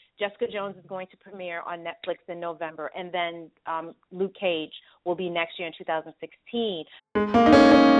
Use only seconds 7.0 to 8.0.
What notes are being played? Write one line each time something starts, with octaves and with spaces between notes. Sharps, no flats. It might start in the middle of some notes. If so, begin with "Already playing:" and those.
G#3
A#3
D#4
C#4
C#4